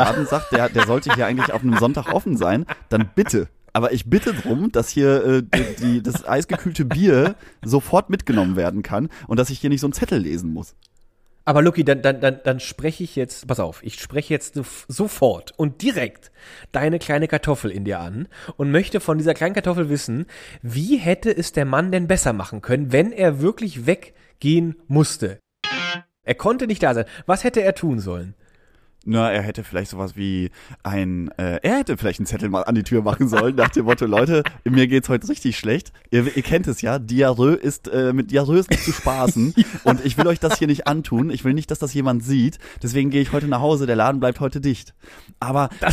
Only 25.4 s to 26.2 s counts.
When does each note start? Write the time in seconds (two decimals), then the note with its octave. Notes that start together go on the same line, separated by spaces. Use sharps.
25.65 G#4
25.71 C4
25.77 F3